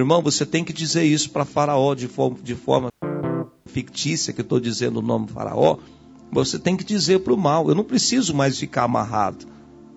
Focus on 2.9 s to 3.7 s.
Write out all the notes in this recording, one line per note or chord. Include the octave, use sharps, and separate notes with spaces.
D3 F3
C3 E3